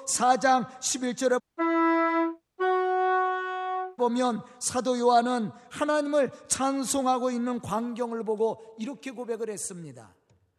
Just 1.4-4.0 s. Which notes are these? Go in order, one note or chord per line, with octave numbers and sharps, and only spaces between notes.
E4
F#4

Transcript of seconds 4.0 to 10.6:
보면 사도 요한은 하나님을 찬송하고 있는 광경을 보고 이렇게 고백을 했습니다.